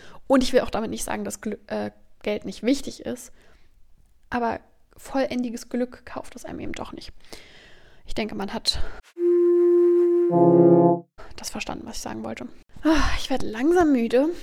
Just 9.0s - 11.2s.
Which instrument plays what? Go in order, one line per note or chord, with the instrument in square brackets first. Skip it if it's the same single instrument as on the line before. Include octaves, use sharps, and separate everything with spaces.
[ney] F4
[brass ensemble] C#3 E3 F3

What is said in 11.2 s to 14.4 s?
das verstanden, was ich sagen wollte. Ah, ich werde langsam müde,